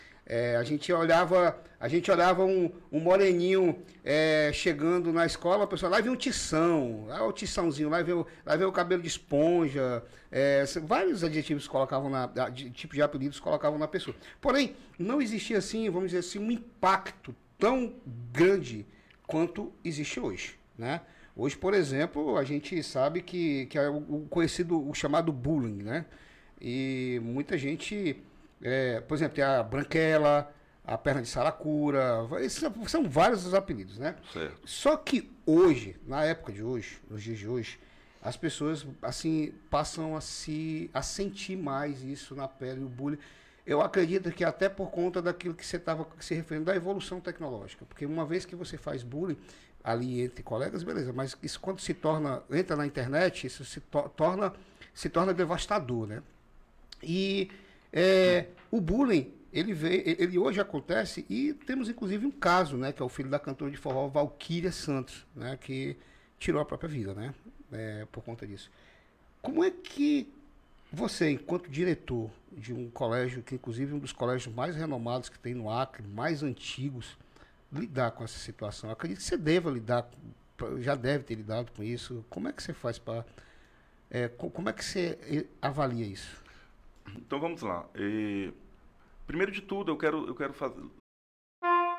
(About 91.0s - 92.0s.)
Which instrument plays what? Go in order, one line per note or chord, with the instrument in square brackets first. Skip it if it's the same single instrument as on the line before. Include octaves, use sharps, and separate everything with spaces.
[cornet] F4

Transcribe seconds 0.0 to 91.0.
É, a gente olhava, a gente olhava um, um moreninho é, chegando na escola, a pessoa lá vem um tição, lá o tiçãozinho, lá vem o, lá vem o cabelo de esponja, é, vários adjetivos colocavam na, de, tipo de apelidos colocavam na pessoa. Porém, não existia assim, vamos dizer assim, um impacto tão grande quanto existe hoje, né? Hoje, por exemplo, a gente sabe que, que é o conhecido, o chamado bullying, né? E muita gente é, por exemplo, tem a branquela, a perna de saracura, são vários os apelidos, né? Certo. Só que hoje, na época de hoje, nos dias de hoje, as pessoas assim passam a se a sentir mais isso na pele, o bullying. Eu acredito que até por conta daquilo que você estava se referindo da evolução tecnológica, porque uma vez que você faz bullying ali entre colegas, beleza, mas isso quando se torna entra na internet, isso se to torna se torna devastador, né? E é, o bullying ele veio, ele hoje acontece e temos inclusive um caso, né, que é o filho da cantora de forró Valquíria Santos, né, que tirou a própria vida, né, é, por conta disso. Como é que você, enquanto diretor de um colégio, que inclusive é um dos colégios mais renomados que tem no Acre, mais antigos, lidar com essa situação? Eu acredito que você deva lidar, já deve ter lidado com isso. Como é que você faz para. É, como é que você avalia isso? Então vamos lá. É, primeiro de tudo, eu quero, eu quero faz,